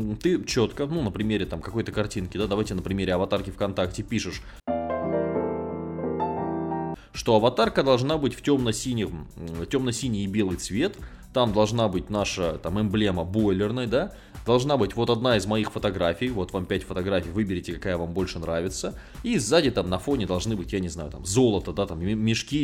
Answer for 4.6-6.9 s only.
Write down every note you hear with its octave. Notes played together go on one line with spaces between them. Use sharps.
E2 D5 F5
C5 E5
E3 G3
A#4 D5
E2 A4 C5
E3 G3
C5
E2 G4 A#4
F5 A5
E3 G3 G5 A#5
G5 A#5